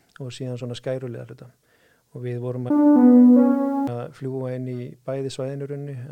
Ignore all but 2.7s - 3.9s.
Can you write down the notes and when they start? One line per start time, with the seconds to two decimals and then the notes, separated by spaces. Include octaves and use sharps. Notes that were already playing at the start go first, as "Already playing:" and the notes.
Already playing: D4
2.96 B3
3.36 C#4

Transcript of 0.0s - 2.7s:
og síðan svona skærulega hluta og við vorum